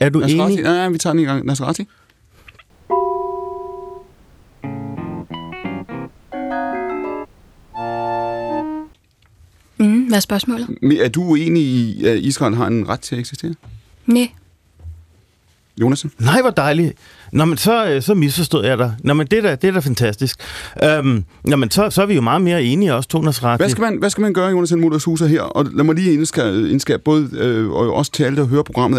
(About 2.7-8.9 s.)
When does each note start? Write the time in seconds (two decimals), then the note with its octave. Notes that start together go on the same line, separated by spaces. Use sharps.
2.90 F#4 G4 F5 B5
4.64 A2 C#3
4.97 F2 A2 D#3 F3
5.30 E2 B5
5.52 F#4
5.64 G2 E3 F#3 C#4 G4 F5
5.89 C3 E3 A#3
6.32 C4 D#4 C#5 F#5
6.50 F5 A#5 D#6 F#6 G#6
6.71 A#3 F#4 C7
6.88 D4 A5 E6 C7
7.04 G#4 D5 D#5 B5
7.75 A#2 A#3 A5
8.49 D#4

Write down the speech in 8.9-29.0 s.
Mm, hvad er spørgsmålet? Men Er du uenig i, at Israel har en ret til at eksistere? Nej. Jonasen? Nej, hvor dejligt. Nå, men så, øh, så misforstod jeg dig. Nå, men det er da, det er da fantastisk. Øhm, nå, men så, så er vi jo meget mere enige også, Tonas Rati. Hvad skal man, hvad skal man gøre, Jonas Mutters Huser her? Og lad mig lige indskære, indskære både, øh, og også til alle, der hører programmet,